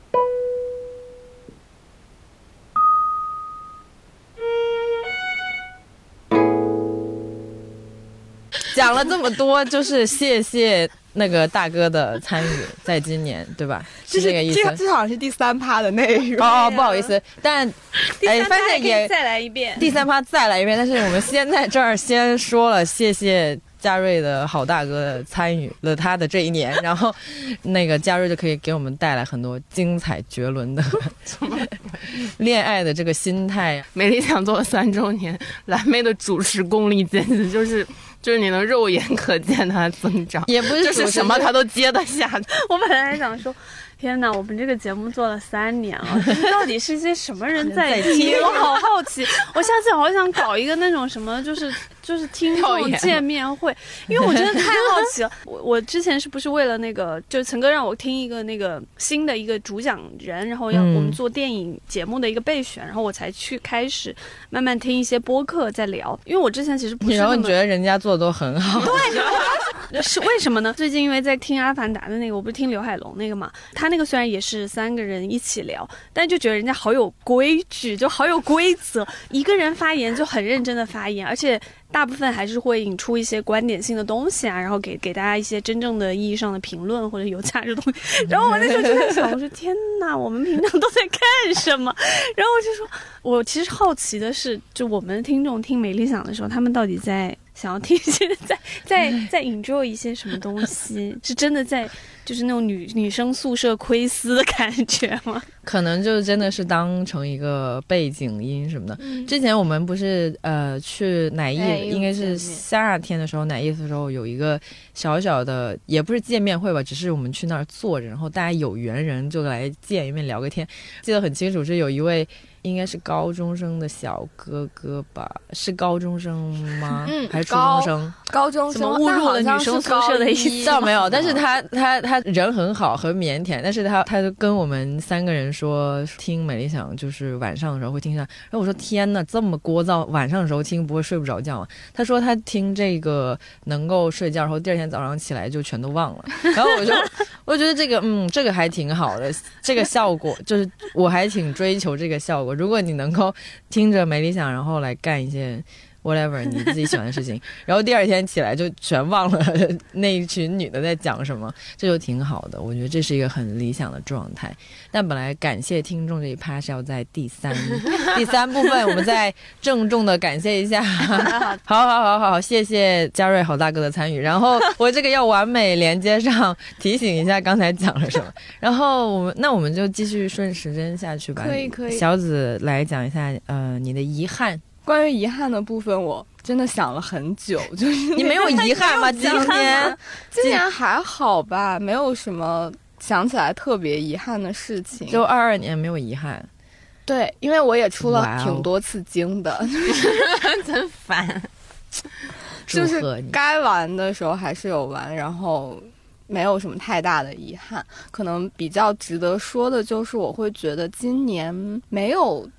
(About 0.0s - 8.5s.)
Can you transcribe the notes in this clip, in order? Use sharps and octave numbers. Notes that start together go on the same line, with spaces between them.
B4
D#6
A#4
F#5
A2 B3 G#4